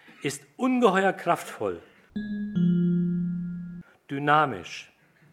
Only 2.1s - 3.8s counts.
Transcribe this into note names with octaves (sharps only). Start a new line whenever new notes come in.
G#3
F3